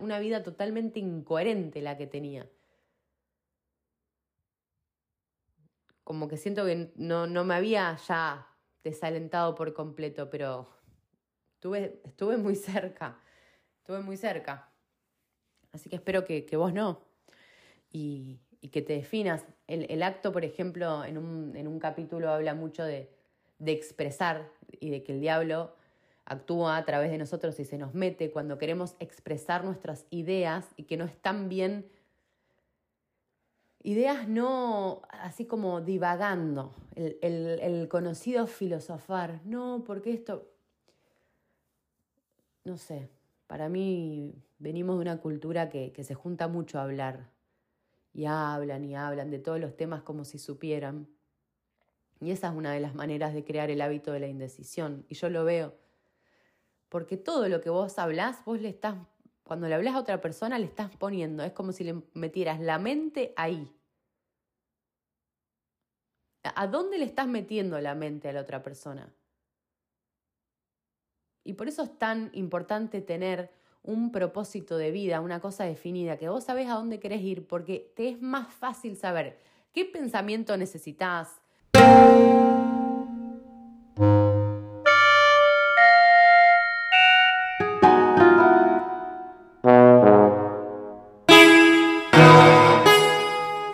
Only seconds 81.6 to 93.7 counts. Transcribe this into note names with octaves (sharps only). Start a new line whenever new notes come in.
A#3 C4
G#2
D5 F6 C#7
F5 A#6
F#5 D7 E7 F7
G#4
G#3 B3 D#4 F#4 G#5
D#4 F4
E4 F#5
B2
G#2
E4 G#4
A2 D#3 B3
G#4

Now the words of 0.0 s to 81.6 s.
una vida totalmente incoherente la que tenía. como que siento que no, no me había ya desalentado por completo, pero estuve, estuve muy cerca, estuve muy cerca. Así que espero que, vos no. Y, que te definas. El, acto, por ejemplo, en un, en un capítulo habla mucho de, de expresar y de que el diablo actúa a través de nosotros y se nos mete cuando queremos expresar nuestras ideas y que no están bien Ideas no así como divagando, el, conocido filosofar, no, porque esto, no sé, para mí venimos de una cultura que, que se junta mucho a hablar y hablan y hablan de todos los temas como si supieran. Y esa es una de las maneras de crear el hábito de la indecisión. Y yo lo veo. Porque todo lo que vos hablás, vos le estás cuando le hablas a otra persona le estás poniendo, es como si le metieras la mente ahí. ¿A dónde le estás metiendo la mente a la otra persona? Y por eso es tan importante tener un propósito de vida, una cosa definida, que vos sabés a dónde querés ir, porque te es más fácil saber qué pensamiento necesitas,